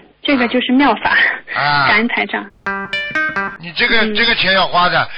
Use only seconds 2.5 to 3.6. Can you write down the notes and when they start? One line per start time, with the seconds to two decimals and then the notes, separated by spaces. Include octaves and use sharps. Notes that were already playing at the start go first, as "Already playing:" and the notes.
2.66 G3
2.93 D5
3.15 D#4
3.36 G3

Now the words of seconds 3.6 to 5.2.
你这个、嗯这个钱要花的。